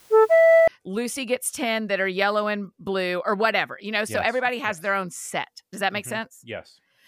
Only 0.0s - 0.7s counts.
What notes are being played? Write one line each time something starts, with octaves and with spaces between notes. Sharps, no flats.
A4
E5